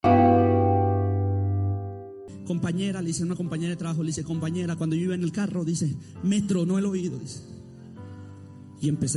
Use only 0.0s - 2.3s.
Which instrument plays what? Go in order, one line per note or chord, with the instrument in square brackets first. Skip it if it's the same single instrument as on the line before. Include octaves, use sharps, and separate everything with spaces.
[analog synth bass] G2 [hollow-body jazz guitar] B3 E4 F#4 [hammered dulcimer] G4 [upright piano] F5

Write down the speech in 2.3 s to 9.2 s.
compañera, le dice una compañera de trabajo, le dice, compañera, cuando yo iba en el carro, dice, me tronó el oído, dice. Y empecé